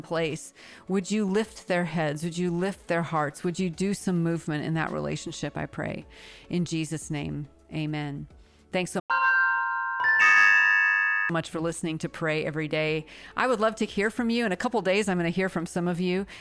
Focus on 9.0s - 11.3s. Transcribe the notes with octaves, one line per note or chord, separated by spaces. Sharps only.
A#5 C6 F6 G6
B5 A6
D#6 G#6 A#6 C#7 E7 F7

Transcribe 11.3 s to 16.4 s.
much for listening to Pray Every Day. I would love to hear from you. In a couple days, I'm going to hear from some of you